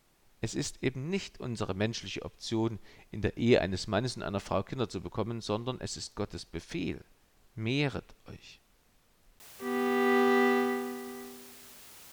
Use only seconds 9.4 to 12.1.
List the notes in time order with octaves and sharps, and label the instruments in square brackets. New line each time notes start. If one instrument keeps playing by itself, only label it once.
[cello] B3 G4